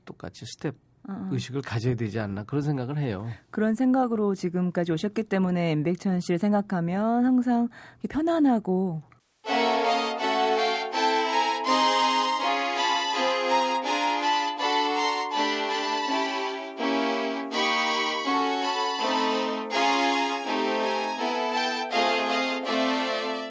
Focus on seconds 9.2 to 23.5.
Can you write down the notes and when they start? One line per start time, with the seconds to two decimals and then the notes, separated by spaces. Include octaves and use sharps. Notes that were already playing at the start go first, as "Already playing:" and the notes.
9.47 A#3 C#4 F#4 A4 E5 F#5
9.83 D#5 F5
10.19 A3 C#4 F#4 A4 E5 F#5
10.56 F5 G5
10.93 C4 E4 A4 G5 A5
11.29 G#5 A#5
11.66 C4 D#4 G#4 A#5 C6
12.39 C#4 F4 G#4
12.76 A5 B5
13.13 C4 F4 G#4
13.49 G#5 A#5
13.85 D4 F4 G#4 G#5 A#5
14.22 A5 B5
14.59 D4 F#4 A4 A5 B5
14.95 A#5 C6
15.32 A3 D4 G4 A5 B5
15.69 A5 B5
16.06 C#4 E4 G4
16.79 A#3 C#4 E4 G4
17.51 A#3 D#4 G4 B5 C#6
18.25 C#4 F#4 A4
18.61 A5 B5
18.98 A3 C4 D#4
19.72 C#4 F4 G#4 G#5 A#5
20.45 A3 C4 D#4 G4
20.81 G#5 A#5
21.18 B3 E4 A4
21.54 G5 A5
21.91 A3 C4 F4 G#4 D#5 F5
22.28 D#5 F5
22.65 A3 C4 F4 A4 D5 E5